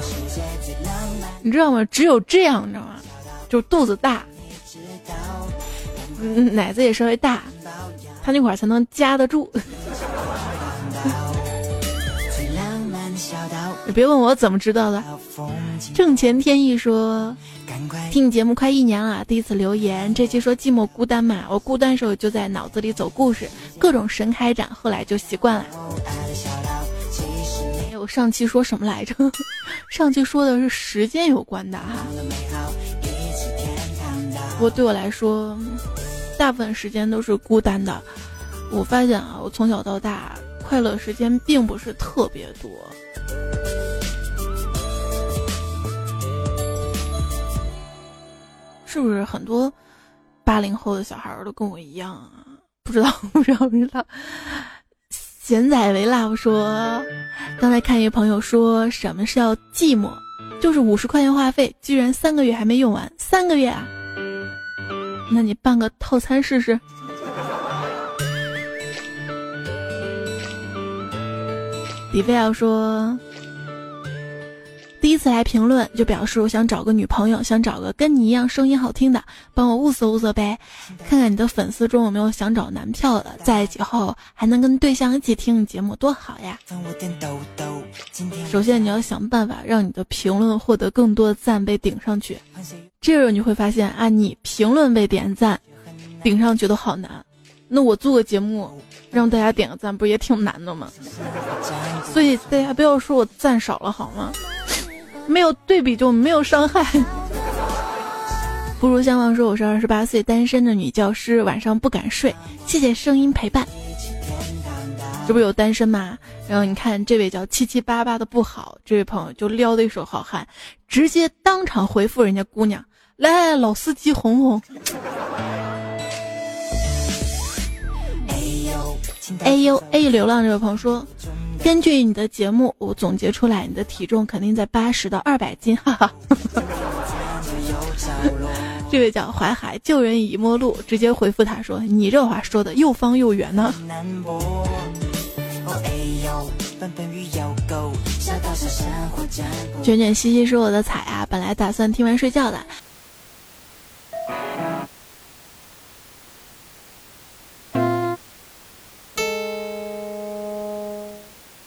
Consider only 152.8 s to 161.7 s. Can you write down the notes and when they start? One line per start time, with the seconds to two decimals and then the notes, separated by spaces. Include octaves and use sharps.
154.13 E5 F5
154.29 B2 F#3 D4 B5 D#6
154.42 G#4
154.57 G2 C#3 E3 F3 E4
157.75 A#2 C4 F4 E5
159.18 G#3 A4